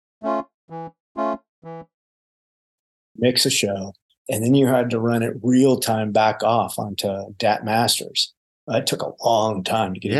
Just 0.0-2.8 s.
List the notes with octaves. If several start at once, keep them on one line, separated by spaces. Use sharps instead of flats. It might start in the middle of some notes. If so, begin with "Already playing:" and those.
A3 C#4 F4
E3
A3 C#4 F4
E3